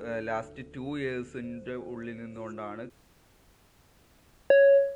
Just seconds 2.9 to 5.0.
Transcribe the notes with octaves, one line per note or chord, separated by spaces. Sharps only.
C#5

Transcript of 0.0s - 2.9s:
last two ഇയേഴ്സിന്റെ ഉള്ളിൽ നിന്നുകൊണ്ടാണ്